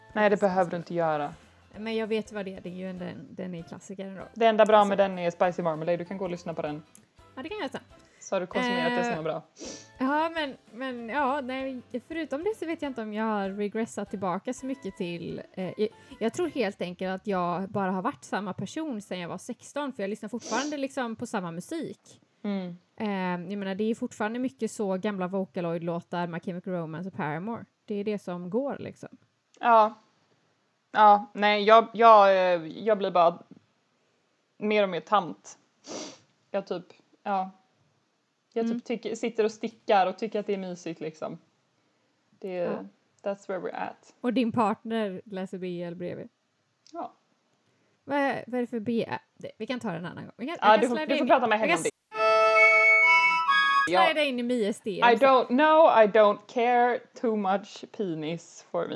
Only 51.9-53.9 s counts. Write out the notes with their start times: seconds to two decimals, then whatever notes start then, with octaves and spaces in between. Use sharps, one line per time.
52.15 A4 E5
52.56 C#7
53.04 B5 E6
53.48 C#6 D#6 G#6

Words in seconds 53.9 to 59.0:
ja. slida in i Mias DM. I don't know, I don't care too much penis for me.